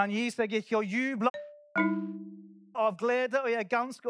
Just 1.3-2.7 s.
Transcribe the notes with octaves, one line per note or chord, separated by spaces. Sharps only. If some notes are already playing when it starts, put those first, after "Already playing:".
D5
G3 D#4 E4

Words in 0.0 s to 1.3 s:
han gir seg ikke å juble